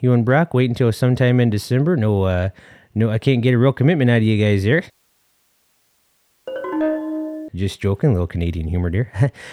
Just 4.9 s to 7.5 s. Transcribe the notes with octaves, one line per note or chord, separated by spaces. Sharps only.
C5
C#5
F#4
D#4
D#5